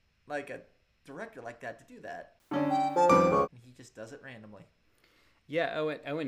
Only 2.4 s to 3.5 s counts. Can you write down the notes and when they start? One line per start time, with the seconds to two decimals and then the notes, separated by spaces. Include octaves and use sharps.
2.51 D3 C#4 D4
2.70 G5
2.96 F3 A5
3.10 F2 D#3 G3 B4 D6
3.31 C#2 C#6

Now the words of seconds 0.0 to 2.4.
like a director like that to do that.